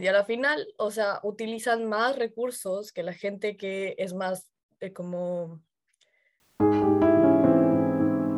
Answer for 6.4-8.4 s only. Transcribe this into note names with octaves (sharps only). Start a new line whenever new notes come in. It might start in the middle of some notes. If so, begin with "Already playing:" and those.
G#2 G#4
G4
G#2
E4
E3
C#4
E3 C4
G#2
G#2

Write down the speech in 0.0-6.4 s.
Y a la final, o sea, utilizan más recursos que la gente que es más eh, como